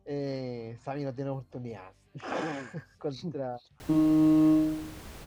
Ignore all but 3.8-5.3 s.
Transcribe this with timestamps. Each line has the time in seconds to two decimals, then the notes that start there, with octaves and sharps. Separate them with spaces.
3.89 D#3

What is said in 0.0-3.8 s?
Eh, Sami no tiene oportunidad contra,